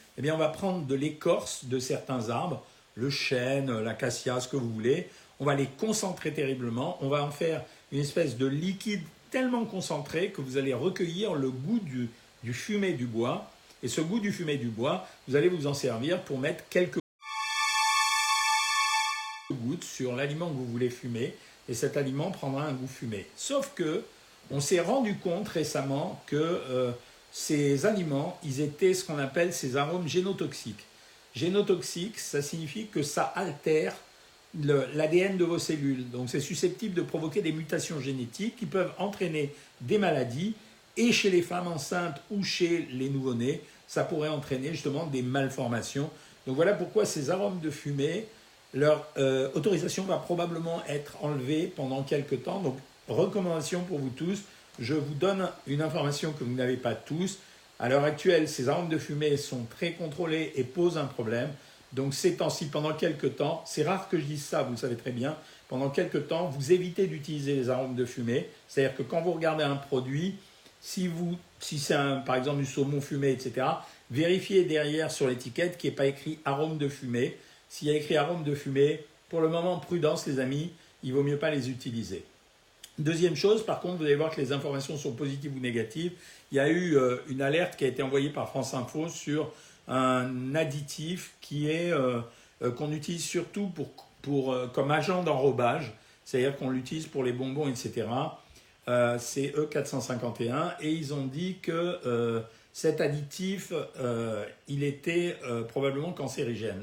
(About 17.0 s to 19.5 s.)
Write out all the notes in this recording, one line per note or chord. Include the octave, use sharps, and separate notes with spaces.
A5 C#6 D6